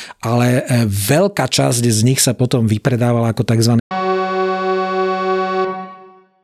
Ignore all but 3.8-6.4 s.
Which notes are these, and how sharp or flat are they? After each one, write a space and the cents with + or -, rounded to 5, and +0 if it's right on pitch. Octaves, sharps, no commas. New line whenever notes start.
F#3 +35 F#4 +20